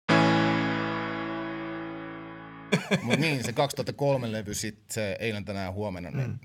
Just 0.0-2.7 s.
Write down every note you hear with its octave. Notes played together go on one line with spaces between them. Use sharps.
A1 A2 E3 C#4 E4 G#5